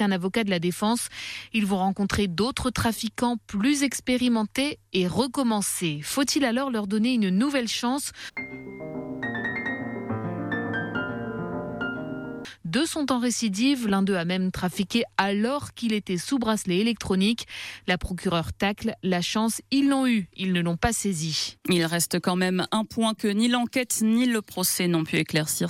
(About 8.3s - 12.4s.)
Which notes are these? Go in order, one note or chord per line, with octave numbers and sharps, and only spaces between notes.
C2 C7
C3
G3
D#3
C2
C3
A#2 A#6
A6
G3
A#6
A#2 C7
C4 A#6
A#2
G3
A2
F3
D4
A#3 A6
A2
G6
F3
C2 F6
A#2
A3
F3
C2
A#2
C3 F6
D#3
C3
A#3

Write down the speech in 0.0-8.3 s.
un avocat de la défense. Ils vont rencontrer d'autres trafiquants plus expérimentés et recommencer. Faut-il alors leur donner une nouvelle chance?